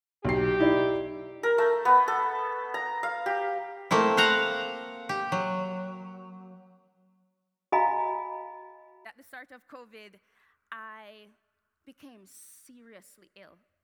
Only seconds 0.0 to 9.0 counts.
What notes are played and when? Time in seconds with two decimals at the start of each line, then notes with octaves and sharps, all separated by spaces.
0.25 B1 G4 C7
0.60 D#4 E4 D5
1.43 A#4
1.58 A3
1.85 B3
2.08 A4
2.74 A#5
3.03 F5
3.26 G4
3.91 A3 A#3 C4 E4
4.17 C5 F5 F#5 A#5
5.09 G4
5.32 F#3
7.72 F#4 D#5 F5 G#5 A#5 B5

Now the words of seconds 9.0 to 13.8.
at the start of COVID, I became seriously ill.